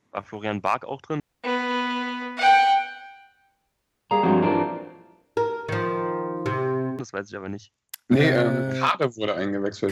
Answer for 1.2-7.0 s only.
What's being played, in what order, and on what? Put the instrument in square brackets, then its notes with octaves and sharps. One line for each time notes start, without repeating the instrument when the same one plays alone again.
[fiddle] B3
F#5 G5
[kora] G3 A#3 G#4 [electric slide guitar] A#5
[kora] G2 F#3 G#3 [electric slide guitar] F3 C4 F#4
[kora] E3 A#4 [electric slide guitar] D4 F4 C5
[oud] A#4
D#3 F3
C3